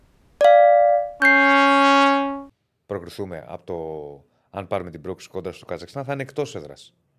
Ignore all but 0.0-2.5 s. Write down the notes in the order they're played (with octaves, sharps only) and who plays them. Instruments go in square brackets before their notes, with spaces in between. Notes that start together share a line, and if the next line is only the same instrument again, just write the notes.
[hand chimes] D5 F5
[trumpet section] C#4 [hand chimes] G6 C7